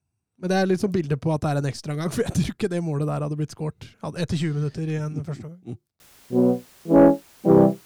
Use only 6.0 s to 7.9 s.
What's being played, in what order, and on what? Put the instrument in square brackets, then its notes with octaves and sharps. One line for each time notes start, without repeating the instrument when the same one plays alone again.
[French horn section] B2 F#3 B3
E3 G#3 C#4 E4
C3 E3 G3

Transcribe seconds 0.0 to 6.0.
Men det er litt sånn bilde på at det er en ekstraomgang, for jeg tror ikke det målet der hadde blitt skåret etter 20 minutter i en første gang.